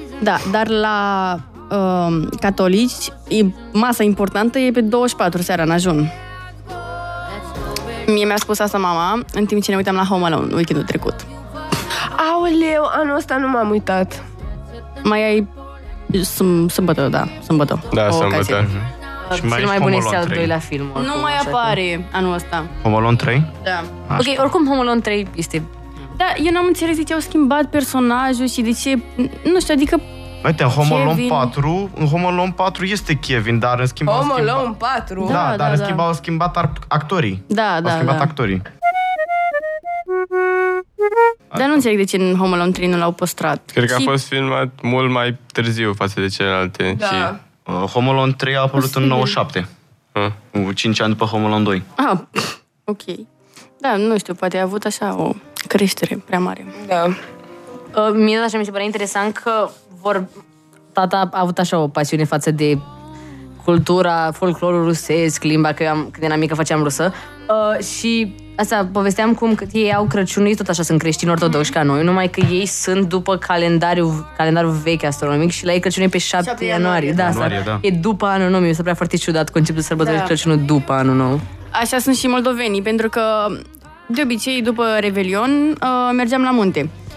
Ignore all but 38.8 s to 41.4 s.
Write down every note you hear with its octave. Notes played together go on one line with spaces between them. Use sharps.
F5
F#5
D#5
F5
D5
D#5
F5
F#4
F#4
G#4
G#4
A#4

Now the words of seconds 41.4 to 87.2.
Dar nu înțeleg de ce în Home Alone 3 nu l-au păstrat. Cred că și... a fost filmat mult mai târziu față de celelalte. Da. Și, Uh, Home Alone 3 a apărut în 97. uh, Cu 5 ani după Home Alone 2. Ah, ok. Da, nu știu, poate a avut așa o creștere prea mare. Da. Uh, mie așa mi se pare interesant că vor... Tata a avut așa o pasiune față de cultura, folclorul rusesc, limba, că eu am, când eram mică făceam rusă. Uh, și asta, povesteam cum că ei au Crăciunul, ei tot așa sunt creștini ortodoxi ca noi, numai că ei sunt după calendarul, calendarul vechi astronomic și la ei Crăciunul e pe 7, 7 ianuarie. ianuarie, Da, Ianuarie, asta da. e după anul nou. Mi se prea foarte ciudat conceptul de sărbători Da. Crăciunul după anul nou. Așa sunt și moldovenii, pentru că de obicei, după Revelion, uh, mergeam la munte.